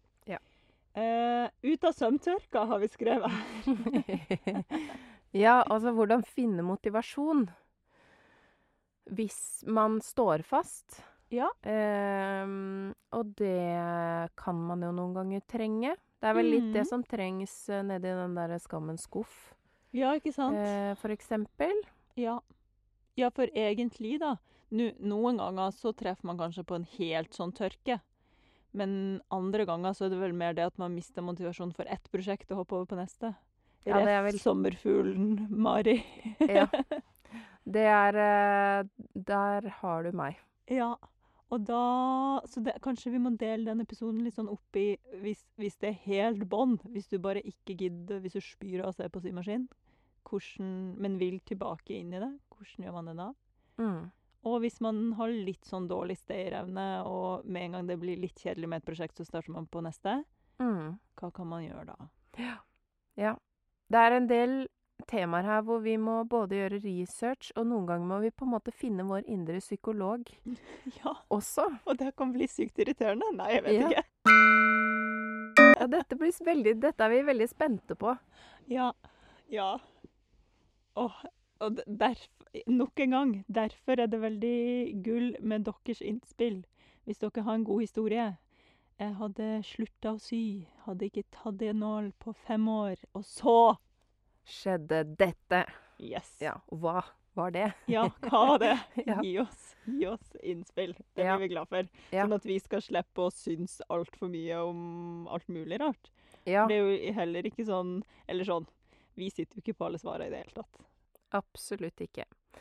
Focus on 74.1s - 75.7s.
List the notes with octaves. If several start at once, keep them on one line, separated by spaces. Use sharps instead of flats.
A3 E6 F#6 C7 D7
A#3 C#4 D5 D#6 A#6 D7